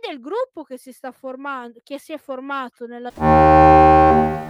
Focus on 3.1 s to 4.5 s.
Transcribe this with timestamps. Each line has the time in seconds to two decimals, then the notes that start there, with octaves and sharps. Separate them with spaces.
3.18 D#2